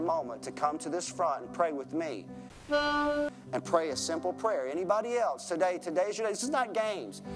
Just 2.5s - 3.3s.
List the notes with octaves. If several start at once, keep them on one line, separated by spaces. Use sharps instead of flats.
D4